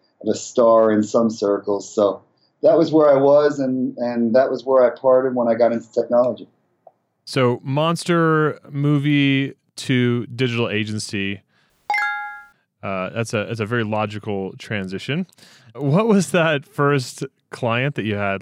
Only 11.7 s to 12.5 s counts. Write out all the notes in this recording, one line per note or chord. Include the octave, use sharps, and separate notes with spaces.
G#5 F6 G#6 C7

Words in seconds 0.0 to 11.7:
of a star in some circles. So that was where I was, and and that was where I parted when I got into technology. So monster movie to digital agency.